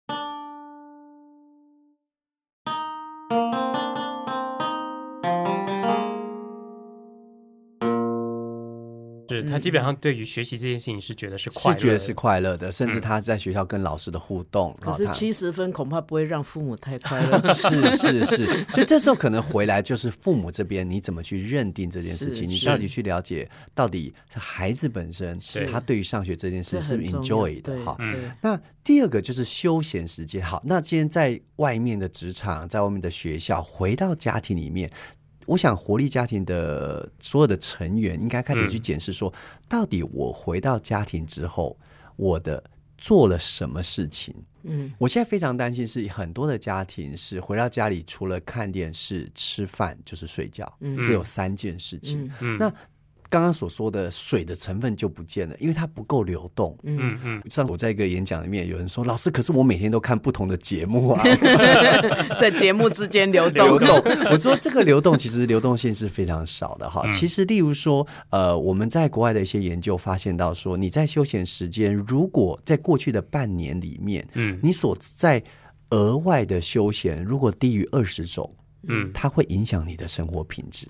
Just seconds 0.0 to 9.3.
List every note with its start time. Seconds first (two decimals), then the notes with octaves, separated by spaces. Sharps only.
0.09 D4
2.66 D#4
3.30 A#3
3.52 C4
3.74 D4
3.96 D4
4.27 C4
4.60 D#4
5.23 F3
5.45 G3
5.67 G3
5.83 A#3
5.88 G#3
7.81 A#2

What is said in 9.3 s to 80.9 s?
是他基本上对于学习这件事情是觉得是快乐的，是觉得是快乐的，甚至他在学校跟老师的互动，可是七十分恐怕不会让父母太快乐。是是是，所以这时候可能回来就是父母这边你怎么去认定这件事情，你到底去了解到底孩子本身是他对于上学这件事是 enjoy 的哈。那第二个就是休闲时间。好，那今天在外面的职场，在外面的学校，回到家庭里面。我想，活力家庭的所有的成员应该开始去检视说，到底我回到家庭之后，我的做了什么事情？嗯，我现在非常担心，是很多的家庭是回到家里，除了看电视、吃饭就是睡觉，嗯只有三件事情。嗯嗯那刚刚所说的水的成分就不见了，因为它不够流动。嗯嗯上次我在一个演讲里面，有人说：“老师，可是我每天都看不同的节目啊，在节目之间流动，流动。”我说这个流动其实流动性是非常少的哈。嗯其实，例如说，呃，我们在国外的一些研究发现到说，你在休闲时间，如果在过去的半年里面，嗯你所在额外的休闲如果低于二十种，嗯。它会影响你的生活品质。